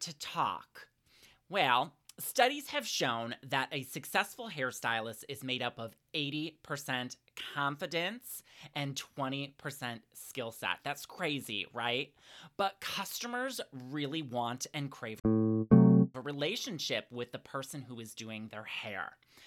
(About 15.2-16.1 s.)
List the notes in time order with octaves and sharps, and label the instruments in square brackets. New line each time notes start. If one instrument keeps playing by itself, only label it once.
[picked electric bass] A2
C3 F#3 A3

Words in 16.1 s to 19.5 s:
a relationship with the person who is doing their hair.